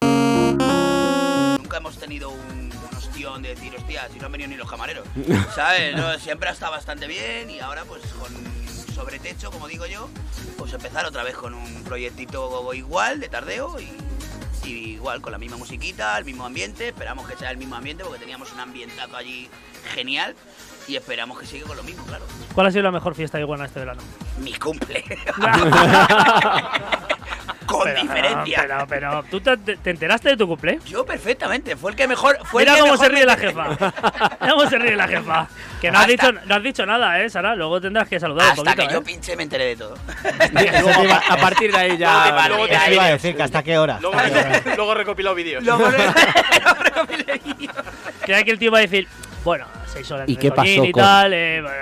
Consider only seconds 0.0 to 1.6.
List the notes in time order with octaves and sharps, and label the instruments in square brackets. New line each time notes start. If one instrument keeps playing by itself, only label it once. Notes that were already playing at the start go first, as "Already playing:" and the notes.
[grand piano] C#3 [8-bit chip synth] A#3
[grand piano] C#2
[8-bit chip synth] C4
[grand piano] F3 [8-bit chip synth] C#4
[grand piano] C4
C#3